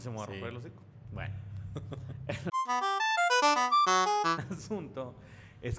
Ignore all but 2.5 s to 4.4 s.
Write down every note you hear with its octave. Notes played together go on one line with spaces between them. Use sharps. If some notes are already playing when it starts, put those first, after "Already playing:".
C6
B3
G4
A5
F5
B4
D4
B3
D6
F#3
G#4
E3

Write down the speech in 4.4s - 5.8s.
asunto es